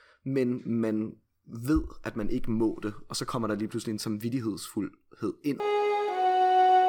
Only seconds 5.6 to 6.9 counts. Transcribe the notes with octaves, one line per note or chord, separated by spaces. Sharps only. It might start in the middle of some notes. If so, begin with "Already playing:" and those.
Already playing: G#4
F#4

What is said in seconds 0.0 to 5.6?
men man ved, at man ikke må det, og så kommer der lige pludselig en samvittighedsfuldhed ind